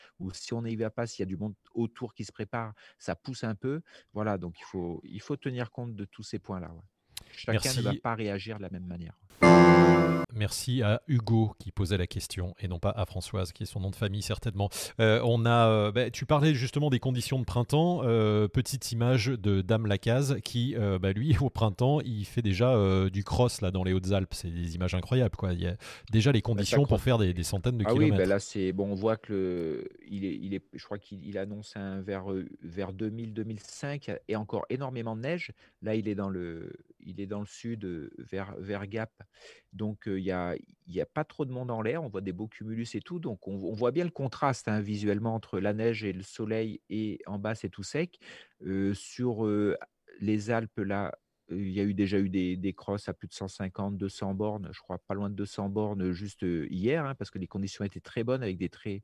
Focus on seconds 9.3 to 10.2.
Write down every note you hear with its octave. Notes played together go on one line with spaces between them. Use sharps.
F2 E3 F3 D5 C7